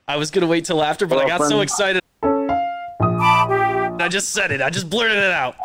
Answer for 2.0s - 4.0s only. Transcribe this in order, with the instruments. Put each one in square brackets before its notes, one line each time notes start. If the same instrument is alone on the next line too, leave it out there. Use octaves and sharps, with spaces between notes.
[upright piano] C#4 A4
F5
A#1 D#6
[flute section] A5 B5 D6
G4